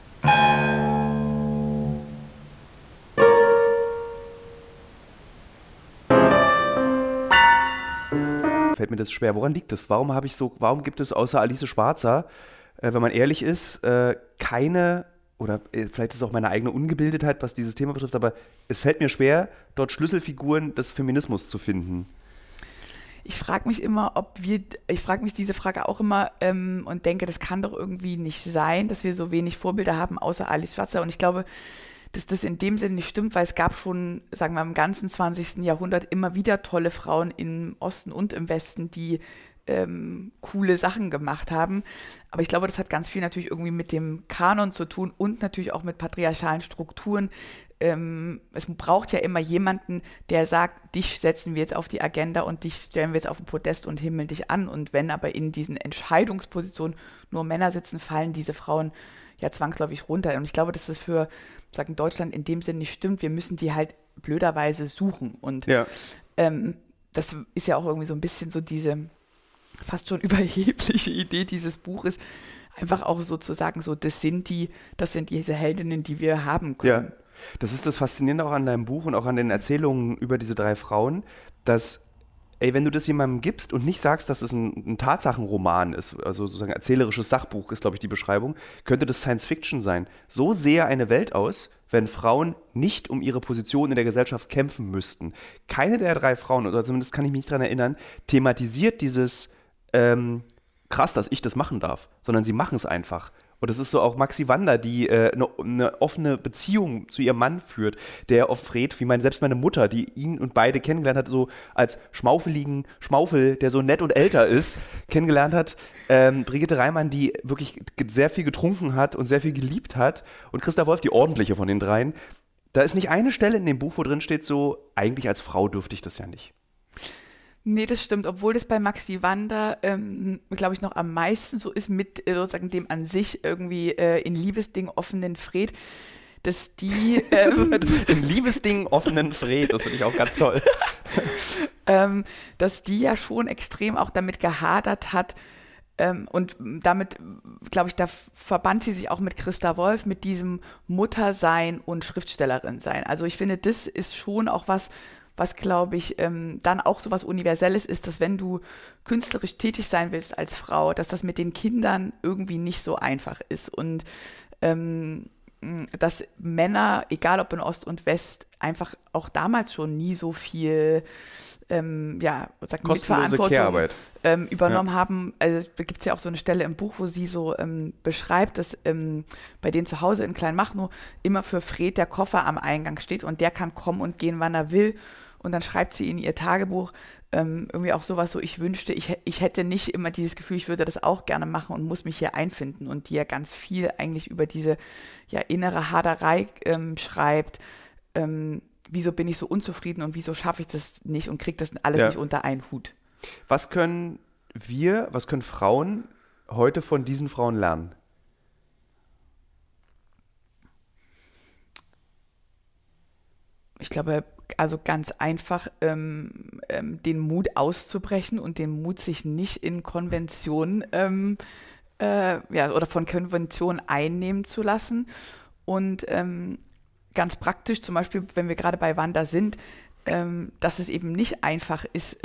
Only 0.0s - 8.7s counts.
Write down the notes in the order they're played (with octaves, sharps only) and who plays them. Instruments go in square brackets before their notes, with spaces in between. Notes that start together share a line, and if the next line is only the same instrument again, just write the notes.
[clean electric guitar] D2 G#5
[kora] A#4 C#5 D5
[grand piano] C3 E3 F3 G#3 C4 C#4
D5
C4
A#5 C#6 F#6 A6 B6 F7
D3
D4 D#4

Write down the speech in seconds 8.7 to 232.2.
fällt mir das schwer. Woran liegt das? Warum habe ich so, warum gibt es außer Alice Schwarzer äh, wenn man ehrlich ist, äh, keine, oder äh, vielleicht ist es auch meine eigene Ungebildetheit, was dieses Thema betrifft, aber es fällt mir schwer, dort Schlüsselfiguren des Feminismus zu finden. Ich frage mich immer, ob wir, ich frage mich diese Frage auch immer ähm, und denke, das kann doch irgendwie nicht sein, dass wir so wenig Vorbilder haben, außer Alice Schwarzer. Und ich glaube, dass das in dem Sinne nicht stimmt, weil es gab schon, sagen wir, im ganzen 20. Jahrhundert immer wieder tolle Frauen im Osten und im Westen, die ähm, coole Sachen gemacht haben. Aber ich glaube, das hat ganz viel natürlich irgendwie mit dem Kanon zu tun und natürlich auch mit patriarchalen Strukturen. Ähm, es braucht ja immer jemanden, der sagt, dich setzen wir jetzt auf die Agenda und dich stellen wir jetzt auf den Podest und himmeln dich an. Und wenn aber in diesen Entscheidungspositionen nur Männer sitzen, fallen diese Frauen ja zwangsläufig runter. Und ich glaube, dass das für sagen Deutschland in dem Sinne nicht stimmt. Wir müssen die halt blöderweise suchen. Und ja. ähm, das ist ja auch irgendwie so ein bisschen so diese fast schon überhebliche Idee dieses Buches, einfach auch sozusagen so, das sind die, das sind diese Heldinnen, die wir haben können. Ja. Das ist das Faszinierende auch an deinem Buch und auch an den Erzählungen über diese drei Frauen, dass ey, wenn du das jemandem gibst und nicht sagst, dass es ein, ein Tatsachenroman ist, also sozusagen erzählerisches Sachbuch ist, glaube ich, die Beschreibung, könnte das Science Fiction sein. So sähe eine Welt aus, wenn Frauen nicht um ihre Position in der Gesellschaft kämpfen müssten. Keine der drei Frauen, oder zumindest kann ich mich nicht daran erinnern, thematisiert dieses ähm, krass, dass ich das machen darf, sondern sie machen es einfach. Und das ist so auch Maxi Wander, die äh, eine, ne offene Beziehung zu ihrem Mann führt, der auf Fred, wie mein, selbst meine Mutter, die ihn und beide kennengelernt hat, so als schmaufeligen Schmaufel, der so nett und älter ist, kennengelernt hat. Ähm, Brigitte Reimann, die wirklich sehr viel getrunken hat und sehr viel geliebt hat. Und Christa Wolf, die ordentliche von den dreien. Da ist nicht eine Stelle in dem Buch, wo drin steht so, eigentlich als Frau dürfte ich das ja nicht. Nee, das stimmt, obwohl das bei Maxi Wander, ähm, glaube ich, noch am meisten so ist mit äh, sozusagen dem an sich irgendwie äh, in Liebesding offenen Fred, dass die ähm, in Liebesding offenen Fred, das finde ich auch ganz toll. ähm, dass die ja schon extrem auch damit gehadert hat, ähm, und damit, glaube ich, da verband sie sich auch mit Christa Wolf, mit diesem Muttersein und Schriftstellerin sein. Also ich finde, das ist schon auch was, was glaube ich ähm, dann auch so was Universelles ist, dass wenn du künstlerisch tätig sein willst als Frau, dass das mit den Kindern irgendwie nicht so einfach ist und ähm, dass Männer, egal ob in Ost und West, einfach auch damals schon nie so viel ähm, ja, sag, Mitverantwortung ähm, übernommen ja. haben. Also da gibt es ja auch so eine Stelle im Buch, wo sie so ähm, beschreibt, dass ähm, bei denen zu Hause in Kleinmachnow immer für Fred der Koffer am Eingang steht und der kann kommen und gehen, wann er will. Und dann schreibt sie in ihr Tagebuch ähm, irgendwie auch sowas so, ich wünschte, ich, ich hätte nicht immer dieses Gefühl, ich würde das auch gerne machen und muss mich hier einfinden. Und die ja ganz viel eigentlich über diese ja, innere Haderei ähm, schreibt. Ähm, wieso bin ich so unzufrieden und wieso schaffe ich das nicht und kriege das alles ja. nicht unter einen Hut. Was können wir, was können Frauen heute von diesen Frauen lernen? Ich glaube, also ganz einfach ähm, ähm, den Mut auszubrechen und den Mut, sich nicht in Konventionen ähm, äh, ja, oder von Konventionen einnehmen zu lassen. Und ähm, ganz praktisch, zum Beispiel, wenn wir gerade bei Wanda sind, ähm, dass es eben nicht einfach ist,